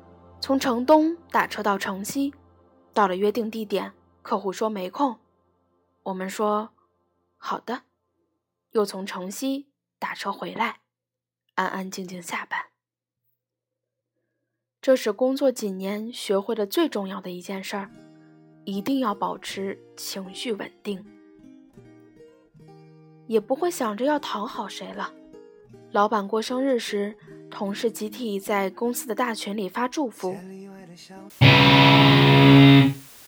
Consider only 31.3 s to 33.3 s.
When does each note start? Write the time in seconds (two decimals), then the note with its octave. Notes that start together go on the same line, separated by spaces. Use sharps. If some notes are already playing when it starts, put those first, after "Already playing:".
31.42 C#3 B4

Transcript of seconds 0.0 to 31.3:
从城东打车到城西，到了约定地点，客户说没空，我们说好的，又从城西打车回来，安安静静下班。这是工作几年学会的最重要的一件事儿，一定要保持情绪稳定。也不会想着要讨好谁了。老板过生日时，同事集体在公司的大群里发祝福。